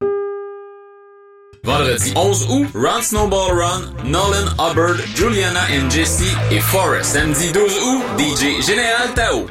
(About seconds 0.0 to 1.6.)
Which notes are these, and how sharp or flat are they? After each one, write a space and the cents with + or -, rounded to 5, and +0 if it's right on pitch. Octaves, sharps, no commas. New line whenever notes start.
G4 +45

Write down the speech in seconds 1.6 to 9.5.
Vendredi 11 août, Run Snowball Run, Nolan Hubbard, Juliana and Jesse et Forrest. Samedi 12 août, DJ Général Tao.